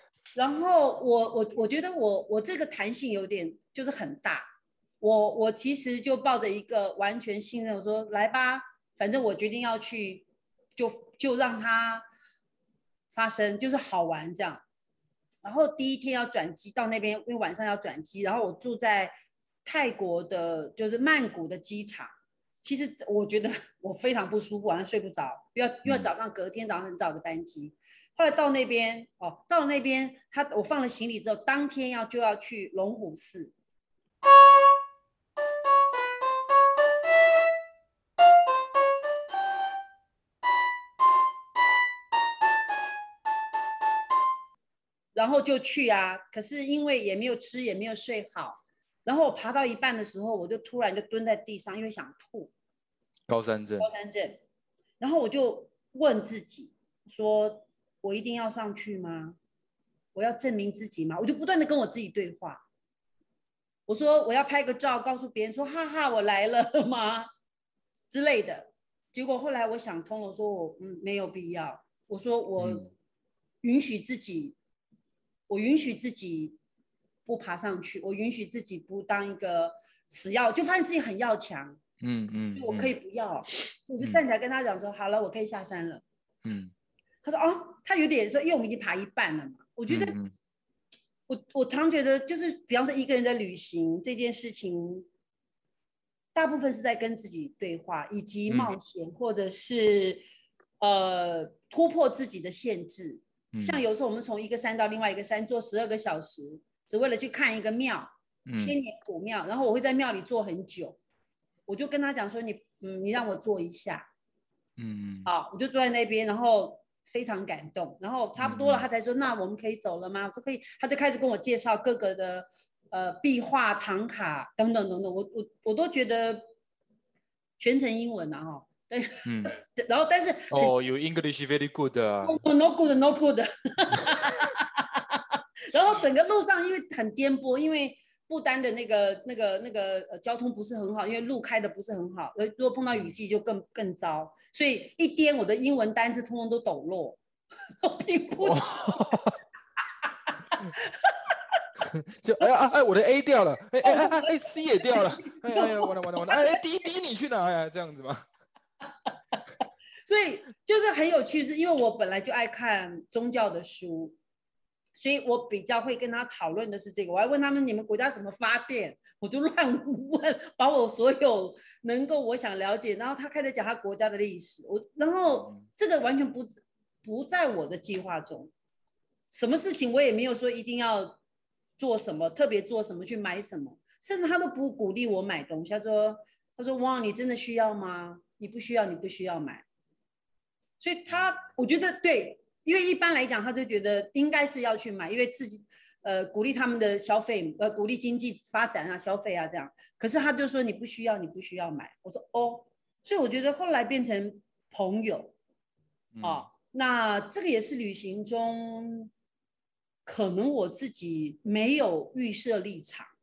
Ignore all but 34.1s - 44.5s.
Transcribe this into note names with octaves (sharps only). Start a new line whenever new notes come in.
C#5
D5
C#5
B4
C5
C#5
D5
E5
F5
C5
C#5
D5
G5
B5
C6
B5
A#5
A5
G#5
A5
A5
A5
C6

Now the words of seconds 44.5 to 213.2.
然后就去啊。可是因为也没有吃，也没有睡好，然后我爬到一半的时候，我就突然就蹲在地上，因为想吐。高山症。高山症，然后我就。问自己说：“我一定要上去吗？我要证明自己吗？”我就不断的跟我自己对话。我说：“我要拍个照，告诉别人说，哈哈，我来了吗？”之类的。结果后来我想通了，说我嗯没有必要。我说我允许自己，我允许自己不爬上去，我允许自己不当一个死要，就发现自己很要强。嗯嗯，我可以不要，我就站起来跟他讲说，好了，我可以下山了。嗯，他说哦，他有点说，因为我们已经爬一半了嘛，我觉得我我常觉得，就是比方说一个人的旅行这件事情，大部分是在跟自己对话，以及冒险，或者是呃突破自己的限制。像有时候我们从一个山到另外一个山，坐十二个小时，只为了去看一个庙，千年古庙。然后我会在庙里坐很久，我就跟他讲说：“你嗯，你让我坐一下。”嗯，好，我就坐在那边，然后。非常感动，然后差不多了，他才说：“那我们可以走了吗？”我说：“可以。”他就开始跟我介绍各个的呃壁画、唐卡等等等等，我我我都觉得全程英文啊，哈，对，嗯，然后但是哦，有 English very good 啊，no good no good，然后整个路上因为很颠簸，因为。不丹的那个、那个、那个呃，交通不是很好，因为路开的不是很好。呃，如果碰到雨季就更更糟，所以一颠我的英文单字通通都抖落，拼不。就哎呀哎，我的 A 掉了，哎哎哎哎，C 也掉了，哎哎完了完了完了，哎 D D 你去哪呀？这样子吗？所以就是很有趣，是因为我本来就爱看宗教的书。所以我比较会跟他讨论的是这个，我还问他们你们国家怎么发电，我就乱问， 把我所有能够我想了解，然后他开始讲他国家的历史，我然后这个完全不不在我的计划中，什么事情我也没有说一定要做什么，特别做什么去买什么，甚至他都不鼓励我买东西，他说他说哇你真的需要吗？你不需要你不需要买，所以他我觉得对。因为一般来讲，他就觉得应该是要去买，因为自己，呃，鼓励他们的消费，呃，鼓励经济发展啊，消费啊这样。可是他就说你不需要，你不需要买。我说哦，所以我觉得后来变成朋友，啊，那这个也是旅行中，可能我自己没有预设立场，